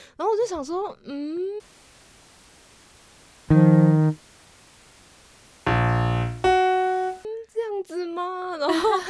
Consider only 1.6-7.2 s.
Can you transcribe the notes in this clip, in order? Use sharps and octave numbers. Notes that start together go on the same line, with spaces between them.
D#3 F3
A#1
F#4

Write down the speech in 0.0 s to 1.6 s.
然后我就想说，嗯，